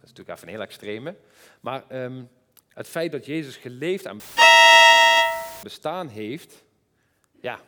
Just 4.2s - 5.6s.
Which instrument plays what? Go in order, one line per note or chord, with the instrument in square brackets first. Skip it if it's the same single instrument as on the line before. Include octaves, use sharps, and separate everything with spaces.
[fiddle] E5 A#5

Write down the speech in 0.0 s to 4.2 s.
is natuurlijk even een heel extreme. Maar um, het feit dat Jezus geleefd en